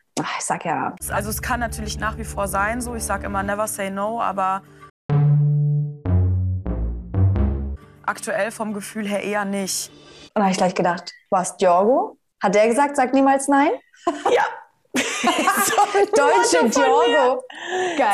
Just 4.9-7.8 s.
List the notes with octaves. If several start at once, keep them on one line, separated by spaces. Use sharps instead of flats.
D3
F#2
A#1
G2
C#2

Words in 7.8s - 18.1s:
aktuell vom Gefühl her eher nicht. Und da habe ich gleich gedacht, war es Diogo? Hat der gesagt, sag niemals nein? Ja. Deutsche Diogo. Geil.